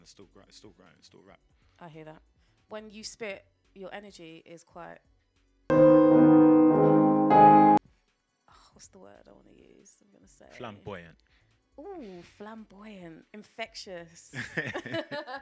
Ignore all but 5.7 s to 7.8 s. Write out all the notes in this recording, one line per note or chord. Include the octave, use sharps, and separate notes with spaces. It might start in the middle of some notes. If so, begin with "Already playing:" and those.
Already playing: D#3 B3 C5
D#3 B3
D#3 G#3 C4
D#3 G#3 C4 G#4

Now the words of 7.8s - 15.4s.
Oh, what's the word I want to use? I'm gonna say Flamboyant. Ooh, flamboyant, infectious.